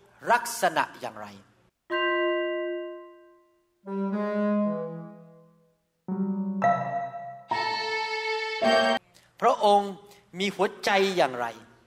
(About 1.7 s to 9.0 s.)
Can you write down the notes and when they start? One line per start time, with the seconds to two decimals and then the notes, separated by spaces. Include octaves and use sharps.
1.90 F4 D#5 C6 G6 B6 F7
3.86 G3
4.12 G#3
4.64 E3
6.08 F#3 G3
6.62 C3 F5 B5 E6
7.51 A4 A#5
8.62 A#3 C#5 E5 G5 G6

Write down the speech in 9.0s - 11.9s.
พระองค์มีหัวใจอย่างไร